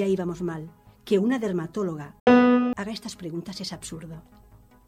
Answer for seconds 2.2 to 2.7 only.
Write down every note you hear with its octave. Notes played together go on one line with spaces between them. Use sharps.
B3